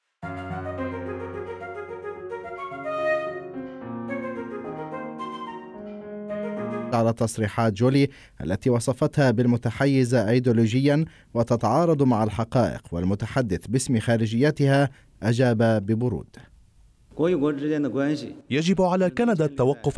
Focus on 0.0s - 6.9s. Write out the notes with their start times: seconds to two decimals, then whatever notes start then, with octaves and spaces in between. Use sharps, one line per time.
0.23 F#2 F5
0.37 F5
0.50 F#2 F#5
0.65 D#5
0.78 C4 C5
0.91 A#4
1.05 F#3 G#4
1.19 A#4
1.33 F#3 G#4
1.46 A#4
1.60 F#3 F5
1.75 G#4
1.89 F#3 A#4
2.02 G#4
2.16 F#3
2.30 A#4
2.44 F#3 F5
2.57 C#6
2.71 C#3 F5
2.84 D#5
2.98 F4
3.26 F#3
3.54 C4
3.81 A#2
4.08 C4 C#5
4.22 C5
4.36 C4 A#4
4.51 G#4
4.64 D#3 G#4
4.77 A#4
4.91 A#3 C5
5.19 F#3 C6
5.32 C6
5.47 F#3 A#5
5.74 G#3
6.01 G#3
6.28 G#3 D#5
6.42 A#4
6.56 A#2 G#4
6.70 G#4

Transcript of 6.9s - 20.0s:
على تصريحات جولي التي وصفتها بالمتحيزة أيديولوجيا وتتعارض مع الحقائق والمتحدث باسم خارجيتها أجاب ببرود. يجب على كندا التوقف